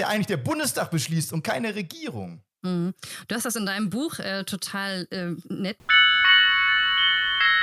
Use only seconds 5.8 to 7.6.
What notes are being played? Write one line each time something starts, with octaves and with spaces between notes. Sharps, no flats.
E6 F#6 G#6 A6 C#7 F#7
C#6 A#6 C#7 F#7
A6
G7
E6 G#6 A#6 C7 E7